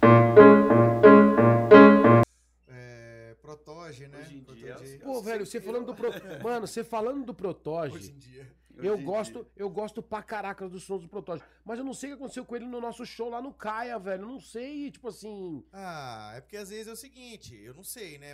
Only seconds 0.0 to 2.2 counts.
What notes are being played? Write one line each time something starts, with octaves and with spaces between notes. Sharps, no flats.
A#2
G#3 C#4
A#2
G#3 C#4
A#2
G#3 C#4
A#2